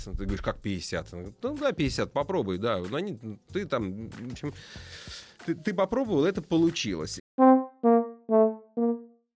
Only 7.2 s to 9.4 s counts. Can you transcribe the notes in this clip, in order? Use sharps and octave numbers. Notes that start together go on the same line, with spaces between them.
C4
A#3
A3
A#3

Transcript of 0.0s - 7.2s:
Ты говоришь, как 50? Он говорит, Ну да, 50, попробуй, да. Они- ты там, в общем, ты, ты попробовал, это получилось.